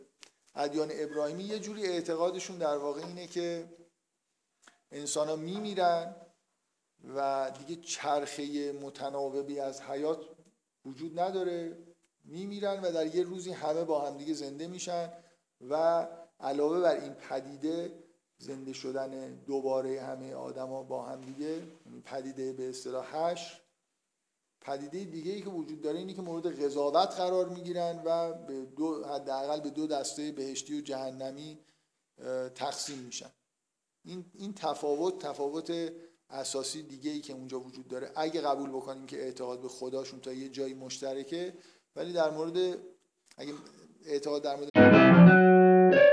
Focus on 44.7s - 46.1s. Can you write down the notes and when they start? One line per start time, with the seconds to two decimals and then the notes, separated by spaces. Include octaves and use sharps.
44.76 G#2 B3 D#4
44.91 G3 E4 C5 E5
45.11 F3 D4
45.26 F#3
45.92 C#5 D5